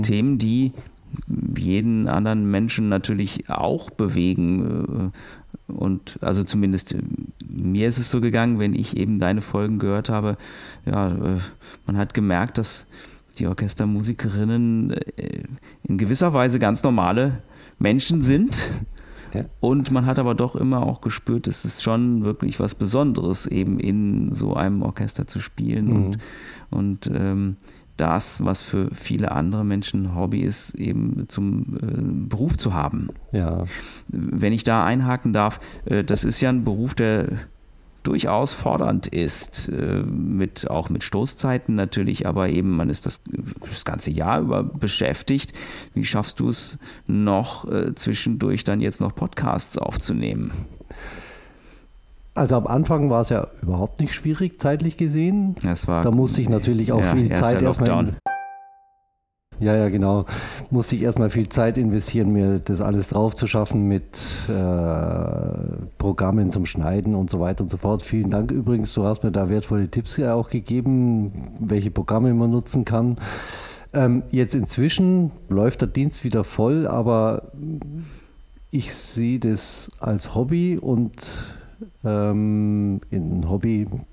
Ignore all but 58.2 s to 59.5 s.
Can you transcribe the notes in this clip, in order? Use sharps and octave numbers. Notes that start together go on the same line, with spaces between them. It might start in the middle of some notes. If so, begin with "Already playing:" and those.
G5